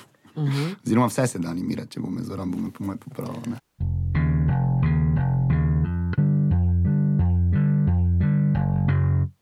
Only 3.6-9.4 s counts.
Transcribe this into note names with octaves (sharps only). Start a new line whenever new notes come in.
F1
D#2 C#3
F1
D#2 C#3
F1
D#2 C#3
F2
D3 G3
F2
D3 G3
F2
D3 G3
F2
D3 G3
F#1
F#2 C#3 F#3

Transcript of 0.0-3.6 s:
-hmm. Oziroma, vse se da animirati, če bomo zoran, bomo po mojem popravili.